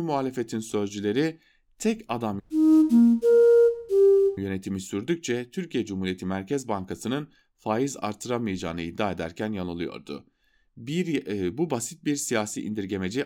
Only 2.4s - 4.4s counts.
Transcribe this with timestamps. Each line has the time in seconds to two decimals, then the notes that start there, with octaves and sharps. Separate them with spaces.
2.51 D#4
2.90 A#3
3.22 A#4
3.90 G4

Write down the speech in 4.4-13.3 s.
yönetimi sürdükçe Türkiye Cumhuriyeti Merkez Bankası'nın faiz artıramayacağını iddia ederken yanılıyordu. Bir, e, bu basit bir siyasi indirgemeci